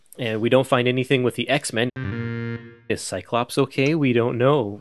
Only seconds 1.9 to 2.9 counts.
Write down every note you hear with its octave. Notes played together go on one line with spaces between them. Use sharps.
C3
G2
A#2